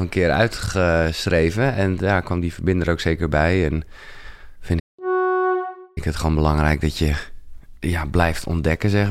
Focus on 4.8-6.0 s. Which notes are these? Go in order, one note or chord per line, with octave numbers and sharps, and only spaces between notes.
F#4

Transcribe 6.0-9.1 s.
ik het gewoon belangrijk dat je ja, blijft ontdekken, zeg